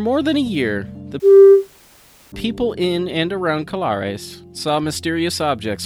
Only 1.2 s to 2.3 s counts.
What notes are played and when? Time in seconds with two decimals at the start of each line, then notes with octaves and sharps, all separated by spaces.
1.22 G4